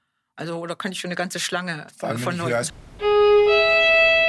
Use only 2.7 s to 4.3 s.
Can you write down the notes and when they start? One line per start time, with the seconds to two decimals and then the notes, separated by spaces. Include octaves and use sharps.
3.00 G#4
3.48 E5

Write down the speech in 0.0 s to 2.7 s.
Also da kann ich schon eine ganze Schlange Vor allem, von wenn ich höre, es